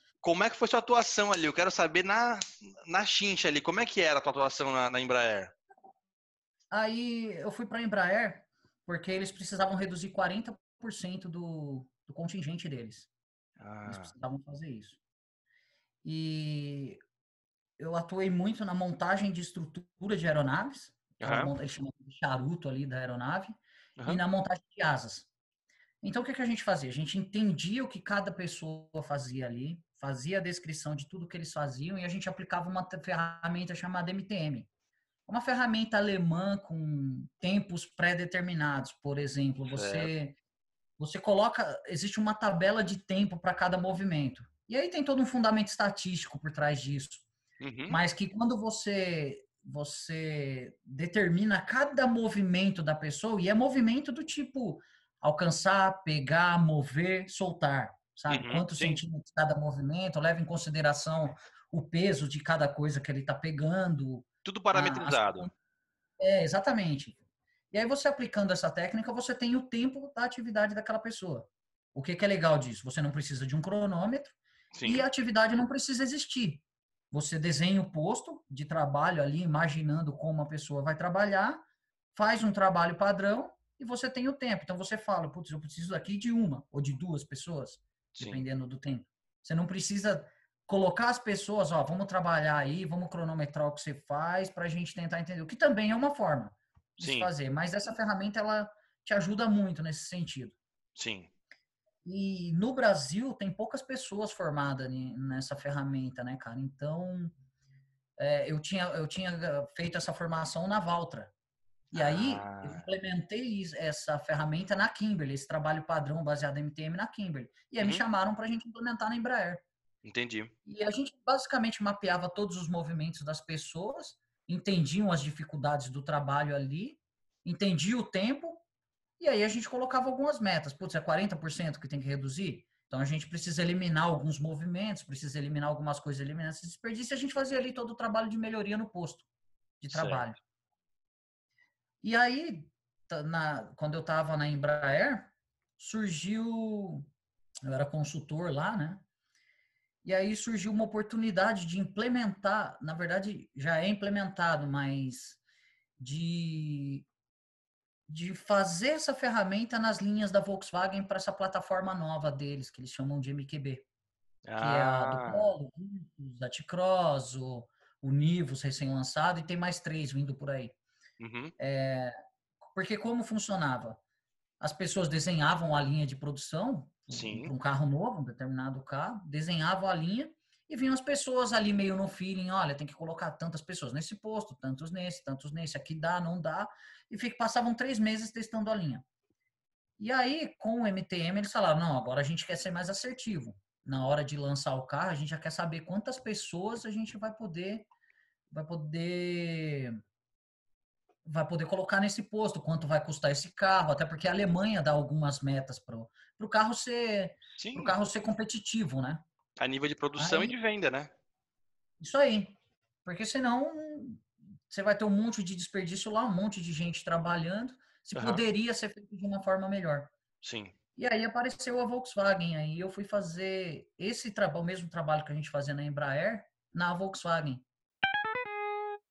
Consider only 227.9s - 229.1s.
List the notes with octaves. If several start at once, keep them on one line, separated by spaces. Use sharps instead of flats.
G5
G#5
A4
B4
G#4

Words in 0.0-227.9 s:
como é que foi sua atuação ali? Eu quero saber na, na chincha ali, como é que era a tua atuação na, na Embraer? Aí eu fui para a Embraer porque eles precisavam reduzir 40% do, do contingente deles. Ah. Eles precisavam fazer isso. E eu atuei muito na montagem de estrutura de aeronaves, uhum. eles chamam de charuto ali da aeronave, uhum. e na montagem de asas. Então, o que, que a gente fazia? A gente entendia o que cada pessoa fazia ali, fazia a descrição de tudo que eles faziam e a gente aplicava uma ferramenta chamada MTM. Uma ferramenta alemã com tempos pré-determinados, por exemplo. Você, você coloca, existe uma tabela de tempo para cada movimento. E aí tem todo um fundamento estatístico por trás disso. Uhum. Mas que quando você você determina cada movimento da pessoa, e é movimento do tipo alcançar, pegar, mover, soltar, sabe? Uhum, Quantos sim. centímetros cada movimento, leva em consideração o peso de cada coisa que ele está pegando. Tudo parametrizado. É, exatamente. E aí você aplicando essa técnica, você tem o tempo da atividade daquela pessoa. O que, que é legal disso? Você não precisa de um cronômetro, Sim. E a atividade não precisa existir. Você desenha o posto de trabalho ali, imaginando como a pessoa vai trabalhar, faz um trabalho padrão e você tem o tempo. Então você fala, putz, eu preciso aqui de uma ou de duas pessoas, Sim. dependendo do tempo. Você não precisa colocar as pessoas, ó, vamos trabalhar aí, vamos cronometrar o que você faz para a gente tentar entender, o que também é uma forma de Sim. fazer. Mas essa ferramenta, ela te ajuda muito nesse sentido. Sim. E no Brasil tem poucas pessoas formadas nessa ferramenta, né, cara? Então, é, eu, tinha, eu tinha feito essa formação na Valtra. E aí, ah. eu implementei essa ferramenta na Kimberly, esse trabalho padrão baseado em MTM na Kimberly. E aí uhum. me chamaram para a gente implementar na Embraer. Entendi. E a gente basicamente mapeava todos os movimentos das pessoas, entendiam as dificuldades do trabalho ali, entendia o tempo e aí a gente colocava algumas metas. Putz, é 40% que tem que reduzir? Então a gente precisa eliminar alguns movimentos, precisa eliminar algumas coisas, eliminar esse desperdício. E a gente fazia ali todo o trabalho de melhoria no posto, de trabalho. Certo. E aí, na, quando eu estava na Embraer, surgiu, eu era consultor lá, né? E aí surgiu uma oportunidade de implementar, na verdade já é implementado, mas de, de fazer essa ferramenta nas linhas da Volkswagen para essa plataforma nova deles, que eles chamam de MQB. Ah. Que é a do ah. Polo, da T-Cross, o, o Nivus recém-lançado, e tem mais três vindo por aí. Uhum. É, porque como funcionava? As pessoas desenhavam a linha de produção para um carro novo, um determinado carro, desenhavam a linha e vinham as pessoas ali meio no feeling, olha, tem que colocar tantas pessoas nesse posto, tantos nesse, tantos nesse, aqui dá, não dá, e fica, passavam três meses testando a linha. E aí, com o MTM, eles falaram, não, agora a gente quer ser mais assertivo. Na hora de lançar o carro, a gente já quer saber quantas pessoas a gente vai poder vai poder vai poder colocar nesse posto, quanto vai custar esse carro, até porque a Alemanha dá algumas metas para o carro ser pro carro ser competitivo, né? A nível de produção aí, e de venda, né? Isso aí. Porque senão você vai ter um monte de desperdício lá, um monte de gente trabalhando, se uhum. poderia ser feito de uma forma melhor. Sim. E aí apareceu a Volkswagen, aí eu fui fazer esse trabalho, o mesmo trabalho que a gente fazia na Embraer, na Volkswagen.